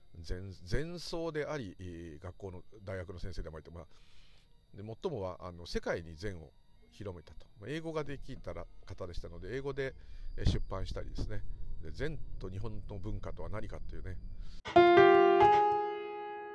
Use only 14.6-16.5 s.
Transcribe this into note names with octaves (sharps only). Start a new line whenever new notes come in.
F4
G4
G#4